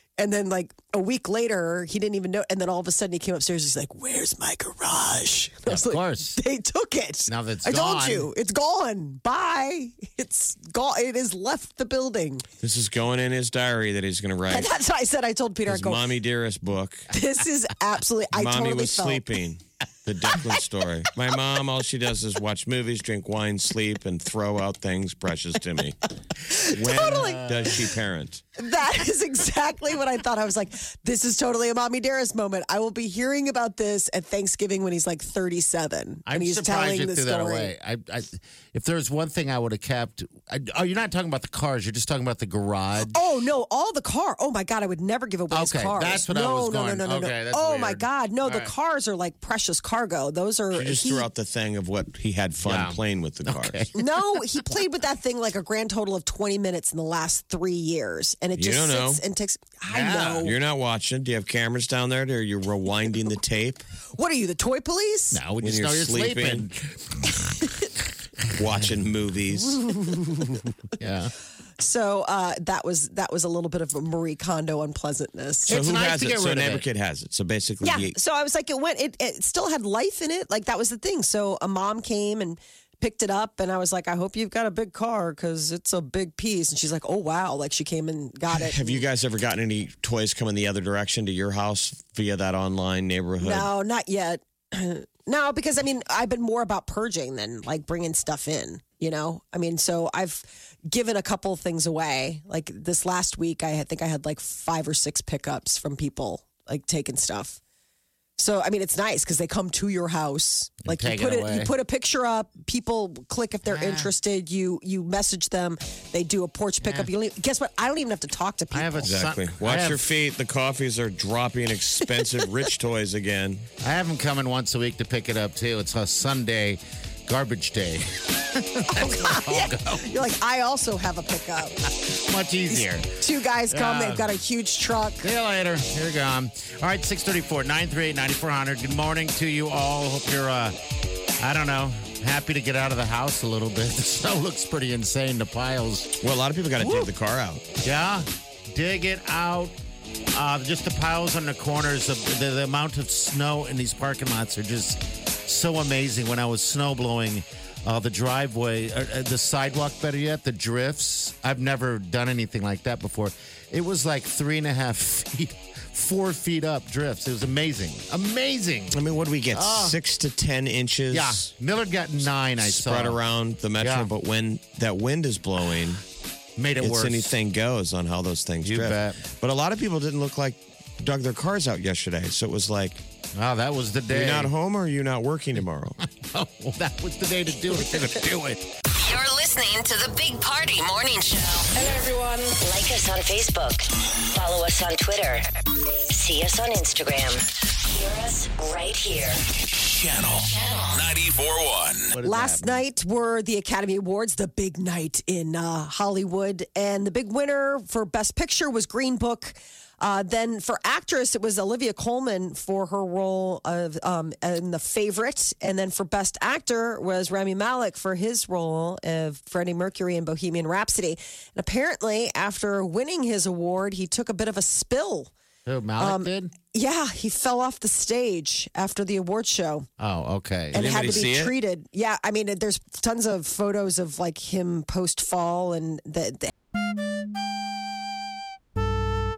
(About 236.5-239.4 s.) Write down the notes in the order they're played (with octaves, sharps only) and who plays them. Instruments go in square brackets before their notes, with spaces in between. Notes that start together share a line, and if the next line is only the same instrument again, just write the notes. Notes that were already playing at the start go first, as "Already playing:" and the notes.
[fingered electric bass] G#3 [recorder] F5
[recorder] D5
G5
[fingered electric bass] B1 G2 [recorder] A4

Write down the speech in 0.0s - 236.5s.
And then like a week later, he didn't even know. And then all of a sudden, he came upstairs. He's like, "Where's my garage?" And I was Of like, course. they took it. Now that's I gone. told you, it's gone. Bye. It's gone. It has left the building. This is going in his diary that he's going to And write. that's what I said. I told Peter, I His go, mommy dearest book. "This is absolutely." I Mommy totally was felt. sleeping. The Declan story. My mom, all she does is watch movies, drink wine, sleep, and throw out things precious to me. When Totally. does she parent? That is exactly what I thought. I was like, this is totally a mommy dearest moment. I will be hearing about this at Thanksgiving when he's like 37. I'm and he's surprised telling you the threw that story. away. I, I, if there's one thing I would have kept, I, oh, you're not talking about the cars. You're just talking about the garage. Oh no! All the car. Oh my god! I would never give away his Okay, cars. that's what I was no, going- no, no, no, okay, no. that's Oh my god! No, All the right. cars are like precious cars. Cargo. Those are He just he- threw out the thing of what he had fun Yeah. playing with the cars. Okay. no, he played with that thing like a grand total of 20 minutes in the last three years. And it You just don't sits know. and takes. I Yeah. know. You're not watching. Do you have cameras down there? Are you rewinding the tape? what are you, the toy police? Now we When just you're know you're sleeping. Watching movies? Yeah. So uh, that was that was a little bit of a Marie Kondo unpleasantness. So It's who nice has to it? get So rid of it. neighbor kid has it. So basically, Yeah. he, So I was like, it went. It, it still had life in it. Like that was the thing. So a mom came and picked it up, and I was like, I hope you've got a big car because it's a big piece. And she's like, Oh wow! Like she came and got it. have you guys ever gotten any toys coming the other direction to your house via that online neighborhood? No, not yet. no, because I mean, I've been more about purging than like bringing stuff in. You know, I mean, so I've given a couple things away. Like this last week, I think I had like five or six pickups from people like taking stuff. So I mean, it's nice because they come to your house. Like you put it it, away. you put a picture up. People click if they're interested. You you message them. They do a porch pickup. You don't even- guess what? I don't even have to talk to people. I have a Exactly. son- Watch I have, your feet. The coffees are dropping expensive rich toys again. I have them coming once a week to pick it up too. It's a Sunday garbage day. You're like, I also have a pickup. Much easier. Two guys come. Yeah. They've got a huge truck. See you later. Here we go. All right, 634 938 9400. Good morning to you all. Hope you're, uh, I don't know, happy to get out of the house a little bit. The snow looks pretty insane, the piles. Well, a lot of people got to dig the car out. Yeah, dig it out. Uh, just the piles on the corners of the, the amount of snow in these parking lots are just so amazing. When I was snow blowing uh, the driveway, uh, uh, the sidewalk, better yet, the drifts. I've never done anything like that before. It was like three and a half feet, four feet up drifts. It was amazing, amazing. I mean, what do we get? Six to ten inches. Ah. Yeah, Millard got nine. I saw spread around the metro. Yeah. But when that wind is blowing, Made it it's worse. anything goes on how those things You drift. bet. But a lot of people didn't look like dug their cars out yesterday. So it was like, Oh, that was the day. you're not home or you're you not working tomorrow? Oh, well, that was the day to do it. Gonna do it. You're listening to the Big Party Morning Show. Hello, everyone. Like us on Facebook. Follow us on Twitter. See us on Instagram. Hear us right here. Channel 94.1. What is Last night were the Academy Awards, the big night in uh, Hollywood. And the big winner for Best Picture was Green Book. Uh, then for actress, it was Olivia Colman for her role of um, in The Favorite. And then for Best Actor was Rami Malek for his role of Freddie Mercury in Bohemian Rhapsody. And apparently, after winning his award, he took a bit of a spill. Who, Malek Um, did? Yeah, he fell off the stage after the award show Oh, okay. and had to see be it? treated. Yeah, I mean, there's tons of photos of like him post fall, and that that